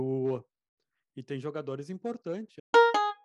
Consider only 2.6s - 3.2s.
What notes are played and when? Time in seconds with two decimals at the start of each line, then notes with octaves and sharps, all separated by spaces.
2.74 A#4
2.94 G#4